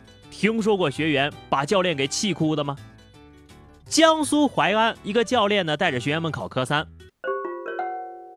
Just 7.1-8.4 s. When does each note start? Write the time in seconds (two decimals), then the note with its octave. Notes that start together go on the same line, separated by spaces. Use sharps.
7.24 G4 C5
7.45 F4
7.66 A#4 C#5
7.79 F#5